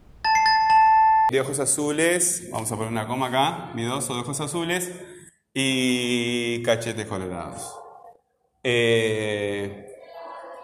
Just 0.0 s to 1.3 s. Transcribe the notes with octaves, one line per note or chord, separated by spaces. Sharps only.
A5 A6
C7
A6
A5